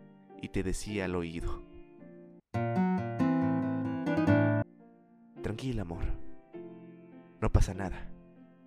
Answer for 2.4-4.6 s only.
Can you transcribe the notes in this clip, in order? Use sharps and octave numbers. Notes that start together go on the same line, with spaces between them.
A#2
F#3
A#2
E3 C4
A2
E3
E3
E3 D4
D#4
A2 D4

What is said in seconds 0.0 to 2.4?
y te decía al oído,